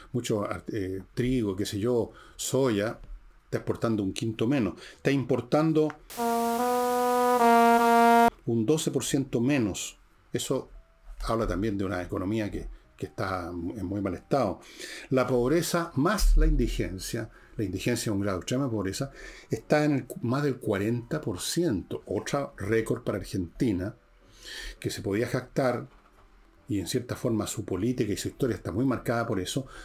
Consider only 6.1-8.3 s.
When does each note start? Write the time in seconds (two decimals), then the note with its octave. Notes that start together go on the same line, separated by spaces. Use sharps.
6.18 A#3
6.59 B3
7.39 A#3
7.79 A#3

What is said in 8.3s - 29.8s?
un 12% menos. Eso habla también de una economía que, que está en muy mal estado. La pobreza más la indigencia, la indigencia es un grado de extrema pobreza, está en el, más del 40%, otra récord para Argentina, que se podía jactar, y en cierta forma su política y su historia está muy marcada por eso,